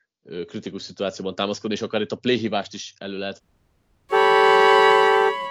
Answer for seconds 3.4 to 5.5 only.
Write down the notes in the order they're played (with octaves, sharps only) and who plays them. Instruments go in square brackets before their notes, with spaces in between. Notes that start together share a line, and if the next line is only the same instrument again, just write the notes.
[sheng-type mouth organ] G4 A4 [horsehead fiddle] C#5 B5